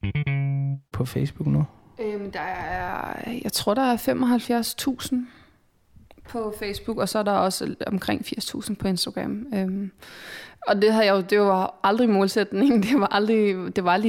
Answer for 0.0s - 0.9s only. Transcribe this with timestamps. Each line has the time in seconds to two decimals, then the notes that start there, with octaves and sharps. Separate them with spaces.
0.03 G2
0.15 D3
0.26 C#3